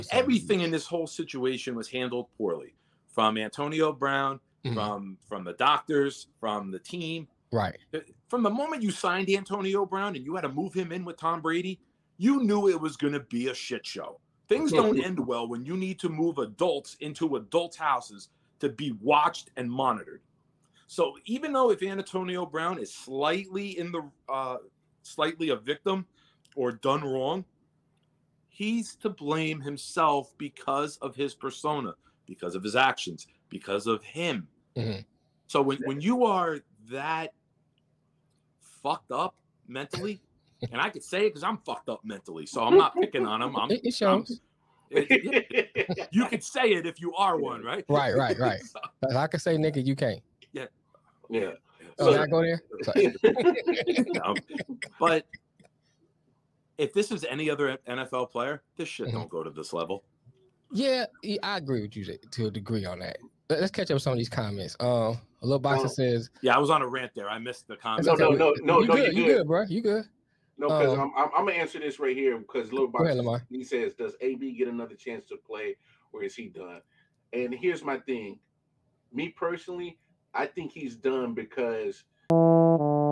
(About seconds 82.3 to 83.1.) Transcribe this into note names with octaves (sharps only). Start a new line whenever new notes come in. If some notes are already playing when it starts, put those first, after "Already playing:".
Already playing: E3
D3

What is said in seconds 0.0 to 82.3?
It- everything in this whole situation was handled poorly from Antonio Brown, mm-hmm. from from the doctors, from the team. Right. Uh, from the moment you signed Antonio Brown and you had to move him in with Tom Brady, you knew it was going to be a shit show. Things don't end well when you need to move adults into adults' houses to be watched and monitored. So even though if Antonio Brown is slightly in the uh, slightly a victim or done wrong, he's to blame himself because of his persona, because of his actions, because of him. Mhm. So when, when you are that fucked up mentally, and I could say it because I'm fucked up mentally, so I'm not picking on him. I'm, It, shows. I'm- you could say it if you are one, right? Right. Right. Right. I can say nigga, you can't. Yeah. Yeah. Oh, can I go there? Sorry. No. But if this is any other NFL player, this shit don't go to this level. Yeah, yeah, I agree with you to- to a degree on that. Let- Let's catch up with some of these comments. Uh, a little boxer Oh. says, Yeah, I was on a rant there. I missed the comment. No, no, no, no, you no, good, you you good. good, bro, you good. No, because Uh, I'm, I'm, I'm gonna answer this right here because little Go ahead, he says, "Does AB get another chance to play, or is he done?" And here's my thing: me personally, I think he's done because